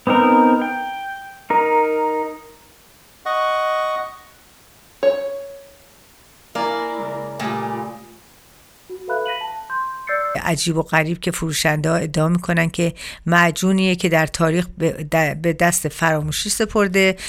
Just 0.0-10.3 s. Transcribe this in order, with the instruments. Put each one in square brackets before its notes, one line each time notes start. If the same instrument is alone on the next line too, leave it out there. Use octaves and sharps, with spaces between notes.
[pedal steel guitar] B3 C4 D#4 A#4
G5
D#4 A#4
[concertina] D#5 F#5 C#6
[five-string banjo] C#5
[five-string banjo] A#3 [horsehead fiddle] E4 A#4 [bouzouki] D5 [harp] F5 G#5
[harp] C#3 G#3
[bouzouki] A#2 G3 [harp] A3 G#5 D#6 [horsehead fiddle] F4 G4
[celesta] F#4
A4 B4 E5 F5 B5 F#6
A#6 B6 D#7 F#7
A5
C6 G6
D5 E6 G6 A6 C7 C#7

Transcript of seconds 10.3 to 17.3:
عجیب و غریب که فروشنده ها ادعا می‌کنن که معجونیه که در تاریخ به دست فراموشی سپرده